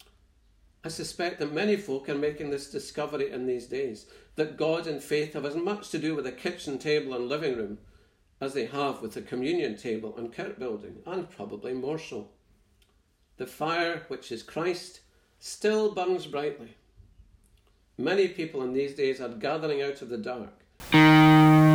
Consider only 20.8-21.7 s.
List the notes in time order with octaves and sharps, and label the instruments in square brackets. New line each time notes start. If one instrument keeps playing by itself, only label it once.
[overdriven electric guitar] D#3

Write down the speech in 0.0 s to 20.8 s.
I suspect that many folk are making this discovery in these days that God and faith have as much to do with the kitchen table and living room as they have with the communion table and kirk building, and probably more so. The fire, which is Christ, still burns brightly Many people in these days are gathering out of the dark